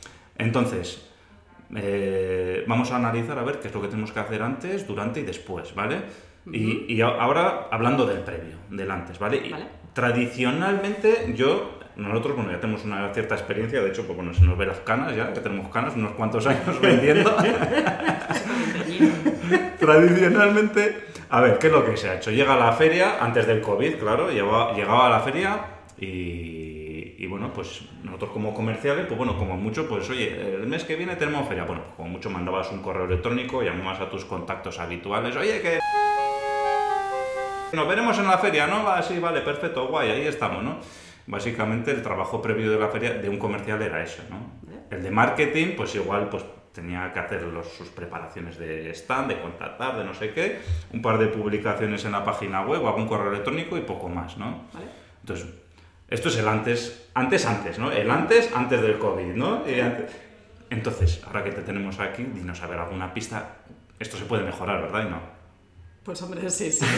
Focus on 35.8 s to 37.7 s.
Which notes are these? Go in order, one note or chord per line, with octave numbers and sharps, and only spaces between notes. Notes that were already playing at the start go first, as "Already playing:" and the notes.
Already playing: G#5
G#4
C#5
G#4
G5
G4
C5
G4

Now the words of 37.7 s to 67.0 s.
nos veremos en la feria, ¿no? Va, sí, vale, perfecto, guay, ahí estamos, ¿no? Básicamente el trabajo previo de la feria de un comercial era eso, ¿no? El de marketing, pues igual, pues tenía que hacer los- sus preparaciones de stand, de contactar, de no sé qué, un par de publicaciones en la página web, algún correo electrónico y poco más, ¿no? ¿Vale? Entonces, esto es el antes, antes, antes, ¿no? El antes, antes del COVID, ¿no? Entonces, ahora que te tenemos aquí, dinos a ver alguna pista. Esto se puede mejorar, ¿verdad? Y no. Pues hombre, sí, sí.